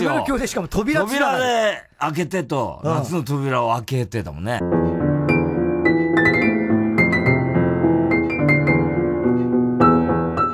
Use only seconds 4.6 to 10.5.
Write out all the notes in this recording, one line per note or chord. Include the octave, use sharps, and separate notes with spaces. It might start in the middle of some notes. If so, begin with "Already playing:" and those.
Already playing: F2
E2
D3
E2 D7
F3
E3 B6
E3 A6
B6
C7
A2 D7
A2
F2 C7
B6
C3 C7
F2
E3
E2 C7
D7
D3
C7
E2 C7
F3
B2
B2
E2 E6
E2
E6